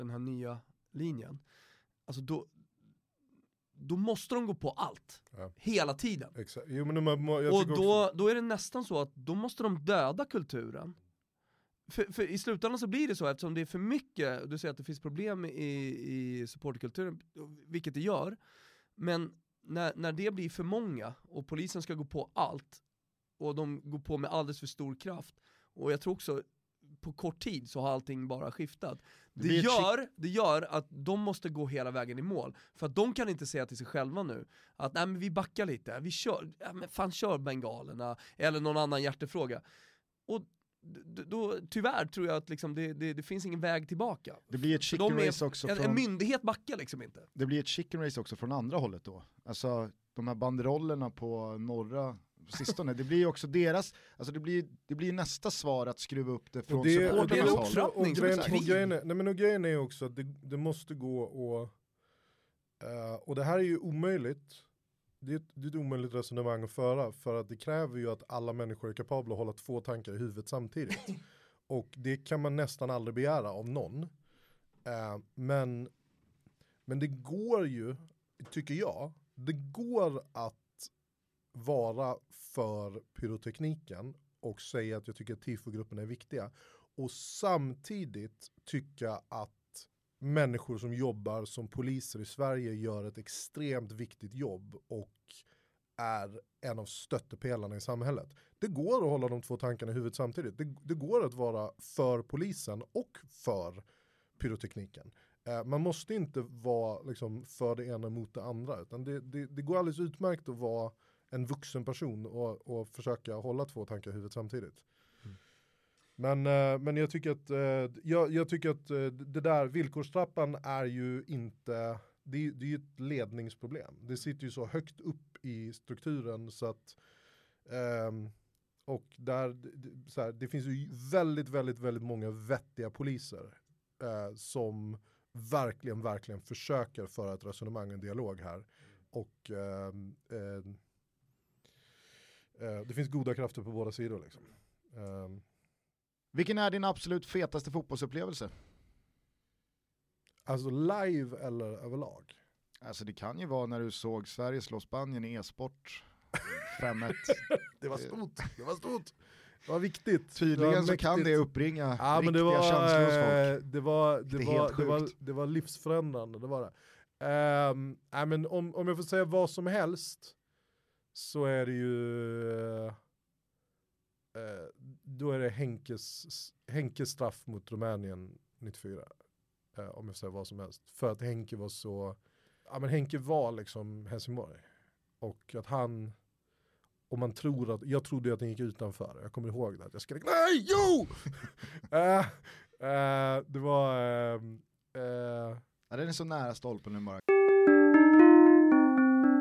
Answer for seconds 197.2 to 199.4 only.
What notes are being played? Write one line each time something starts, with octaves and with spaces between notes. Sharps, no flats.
G4
G4
D4
D#4
D#4
F4
D#4
C4
C4
D4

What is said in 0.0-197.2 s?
den här nya linjen, alltså då, då måste de gå på allt, Ja. hela tiden. Exakt. Jo, har- jag Och då, då är det nästan så att då måste de döda kulturen. För, för i slutändan så blir det så eftersom det är för mycket, du säger att det finns problem i, i supporterkulturen, vilket det gör, men när, när det blir för många och polisen ska gå på allt och de går på med alldeles för stor kraft och jag tror också på kort tid så har allting bara skiftat. Det, ett gör, det gör att de måste gå hela vägen i mål, för att de kan inte säga till sig själva nu att nej men vi backar lite, vi kör, ja, men fan kör bengalerna, eller någon annan hjärtefråga. Och då, tyvärr tror jag att liksom det, det, det finns ingen väg tillbaka. Det blir ett chicken är- race också från... en myndighet backar liksom inte. det blir ett chicken race också från andra hållet då. Alltså de här banderollerna på norra sistone, det blir ju också deras, alltså det blir, det blir nästa svar att skruva upp det från det, det är håll. Upptrappning som grejen, är, nej men och grejen är också att det, det måste gå och, eh, och det här är ju omöjligt, det är, ett, det är ett omöjligt resonemang att föra för att det kräver ju att alla människor är kapabla att hålla två tankar i huvudet samtidigt. och det kan man nästan aldrig begära av någon. Eh, men, men det går ju, tycker jag, det går att vara för pyrotekniken och säga att jag tycker att tifogrupperna är viktiga och samtidigt tycka att människor som jobbar som poliser i Sverige gör ett extremt viktigt jobb och är en av stöttepelarna i samhället. Det går att hålla de två tankarna i huvudet samtidigt. Det, det går att vara för polisen och för pyrotekniken. Eh, man måste inte vara liksom, för det ena mot det andra. Utan det, det, det går alldeles utmärkt att vara en vuxen person och, och försöka hålla två tankar i huvudet samtidigt. Men, eh, men jag tycker att, eh, jag, jag tycker att eh, det där villkorstrappan är ju inte, det, är- det är ju ett ledningsproblem. Det sitter ju så högt upp i strukturen så att ehm, och där, det- så här, det finns ju väldigt, väldigt, väldigt många vettiga poliser eh, som verkligen, verkligen försöker föra ett resonemang och en dialog här. Och eh, eh, det finns goda krafter på båda sidor liksom. Ehm, Ehm, Vilken är din absolut fetaste fotbollsupplevelse? alltså live eller överlag? Alltså det kan ju vara när du såg Sverige slå Spanien i e-sport 5-1. Det var stort, det var stort. Det var viktigt. Tydligen var så kan det uppringa Ja men riktiga det var, känslor hos folk. eh, det var, det, var, det, var, det var livsförändrande, det var det. Um, nej, men om, om jag får säga vad som helst så är det ju eh, då är det Henkes, Henkes straff mot Rumänien 94. eh, om jag säger vad som helst. För att Henke var så, ja men Henke var liksom Helsingborg. Och att han, om man tror att, jag trodde att den gick utanför, jag kommer ihåg det, att jag skrek nej, jo! Eh, eh, det var, ehm, eh, Ja, den är så nära stolpen nu bara.